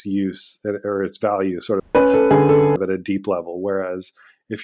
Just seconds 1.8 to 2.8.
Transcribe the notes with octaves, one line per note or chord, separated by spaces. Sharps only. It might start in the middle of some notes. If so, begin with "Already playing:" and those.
C#4 B4
A4
D3 G#4
A4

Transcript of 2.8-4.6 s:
of at a deep level. Whereas if